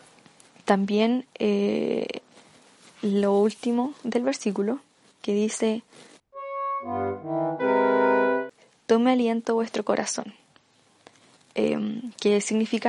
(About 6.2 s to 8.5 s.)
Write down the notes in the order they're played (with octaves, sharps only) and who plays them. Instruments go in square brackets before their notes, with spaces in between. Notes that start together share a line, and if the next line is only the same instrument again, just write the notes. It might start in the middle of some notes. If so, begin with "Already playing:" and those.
[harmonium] C#5
G2 B3 F4
D#3 E3
[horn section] C3 B4 [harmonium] G#3 A#4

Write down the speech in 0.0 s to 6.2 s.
también eh, lo último del versículo que dice,